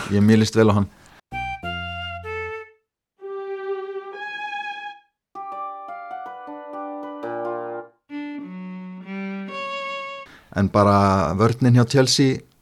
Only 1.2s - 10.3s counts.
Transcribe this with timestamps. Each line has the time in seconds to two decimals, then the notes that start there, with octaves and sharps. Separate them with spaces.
1.32 B1 G5
1.63 F2 F5
2.23 A4
3.22 G4
4.17 G#5
5.35 G4
5.52 D5
5.88 F5
6.11 F#5
6.26 B4
6.47 D4
6.73 G4
7.03 B4
7.23 A#2
7.45 F4
8.11 D4
8.42 F#3
9.04 G3
9.52 C#5